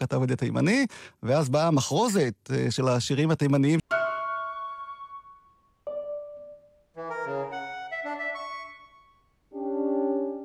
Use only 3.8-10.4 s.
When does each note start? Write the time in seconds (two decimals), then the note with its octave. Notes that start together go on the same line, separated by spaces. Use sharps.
3.91 E5 C6 C#6 F6 F#6 C#7
5.87 D5
6.96 E3
7.10 A#4
7.26 C#3
7.52 F#5
7.92 E5
8.04 D4
8.19 E5
8.35 C#6
9.53 C#4 D4 G4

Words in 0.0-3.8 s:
כתב את זה תימני. ואז באה המחרוזת של השירים התימניים